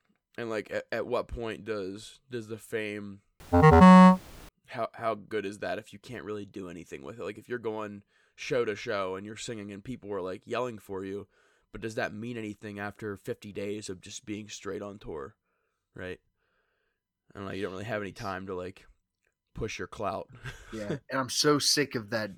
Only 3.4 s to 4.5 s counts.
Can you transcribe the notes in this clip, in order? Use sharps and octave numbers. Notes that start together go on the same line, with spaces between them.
F2
D#3
E2
F#3